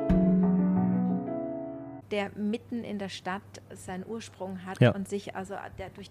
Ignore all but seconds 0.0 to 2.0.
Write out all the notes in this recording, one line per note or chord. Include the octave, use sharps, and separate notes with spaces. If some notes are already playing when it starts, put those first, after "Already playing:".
Already playing: C#3 A3 E4
E3 F#3
G#3
E2
D4
B2
B3
C#3
E4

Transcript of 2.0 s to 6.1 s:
der mitten in der Stadt seinen Ursprung hat Ja. und sich also der durch